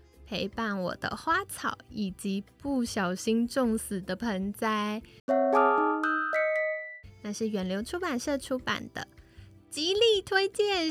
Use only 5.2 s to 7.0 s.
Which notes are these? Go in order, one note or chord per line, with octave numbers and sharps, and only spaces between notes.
C4 C#5 E5 F#5
G#4 G#5 A5 D6 D#6 F6
D#4
D#6 E6 F#6 G6
D#5 B6 C#7
B6